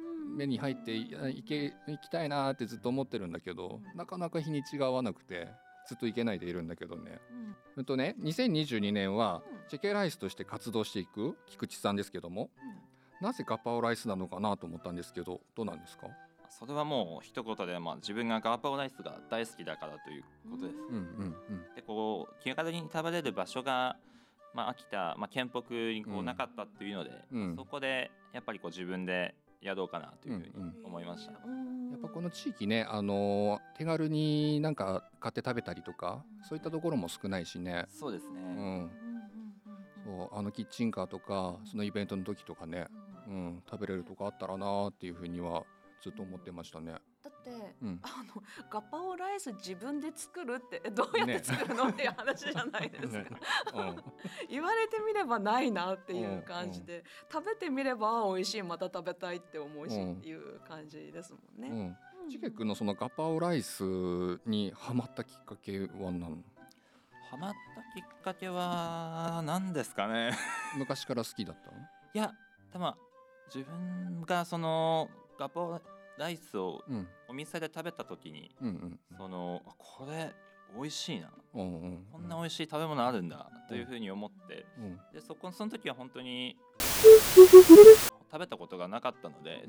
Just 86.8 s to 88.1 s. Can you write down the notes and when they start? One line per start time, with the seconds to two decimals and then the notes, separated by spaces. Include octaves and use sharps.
87.04 A4
87.37 F#4
87.53 F#4
87.69 E4
87.76 G#4
87.85 A4